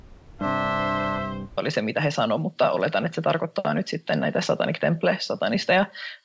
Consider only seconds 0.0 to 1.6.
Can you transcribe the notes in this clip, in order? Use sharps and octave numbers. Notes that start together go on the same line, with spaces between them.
G2 C3 D4 C5 E5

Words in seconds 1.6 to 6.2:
oli se, mitä he sanoivat, mutta oletan, että se tarkoittaa nyt sitten näitä Satanic Temple-satanisteja,